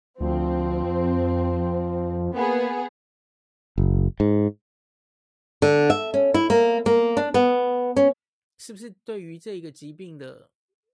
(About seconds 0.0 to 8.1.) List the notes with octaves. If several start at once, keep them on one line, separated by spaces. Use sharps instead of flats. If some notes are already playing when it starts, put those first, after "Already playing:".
D2 F3 C4
F2
A#3 B3 G#4
F#1
G#2
D3
E5
C#4
E4
A#3
A#3
D4
B3
C#4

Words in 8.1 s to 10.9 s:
是不是对于这个疾病的。